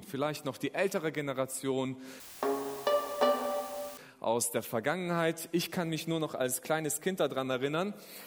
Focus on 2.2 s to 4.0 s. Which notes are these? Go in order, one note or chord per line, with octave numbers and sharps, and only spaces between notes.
C#3
D5
B3 C4 D5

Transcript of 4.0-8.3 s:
aus der Vergangenheit. Ich kann mich nur noch als kleines Kind daran erinnern,